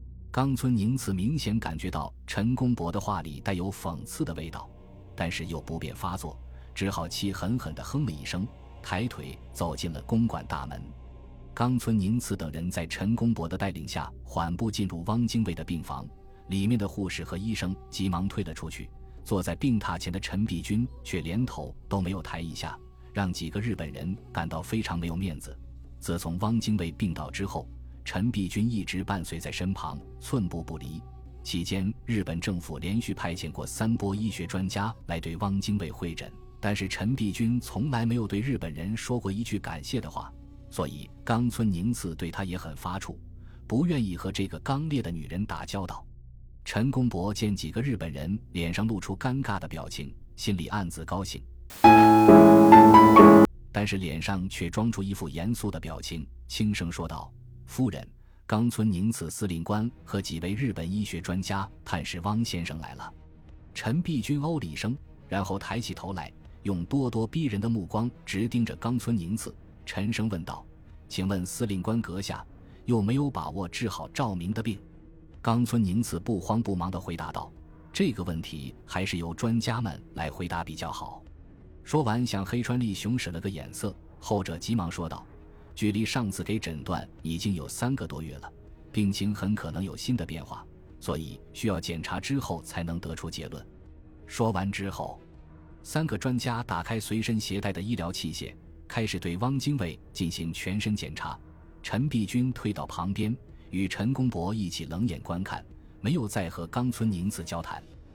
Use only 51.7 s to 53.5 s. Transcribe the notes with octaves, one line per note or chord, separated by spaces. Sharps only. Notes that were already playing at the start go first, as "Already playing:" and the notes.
A2 G#5
E3 G#3 C#4 E4
A2 A5
B5
E3 G#3 C#4 E4 C#6